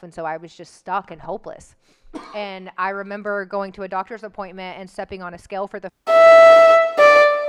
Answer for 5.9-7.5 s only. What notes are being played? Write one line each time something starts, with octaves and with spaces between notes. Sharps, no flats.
E5
D5